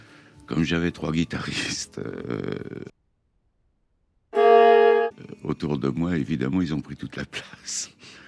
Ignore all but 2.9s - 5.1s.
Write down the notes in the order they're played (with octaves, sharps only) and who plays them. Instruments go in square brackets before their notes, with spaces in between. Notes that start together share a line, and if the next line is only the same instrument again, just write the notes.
[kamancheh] A#3 [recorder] G#4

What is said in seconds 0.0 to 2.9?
Comme j'avais trois guitaristes euh,